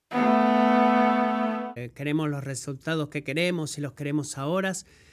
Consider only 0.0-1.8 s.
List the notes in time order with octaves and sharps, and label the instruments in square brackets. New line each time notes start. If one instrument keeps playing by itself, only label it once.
[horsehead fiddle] A3 B3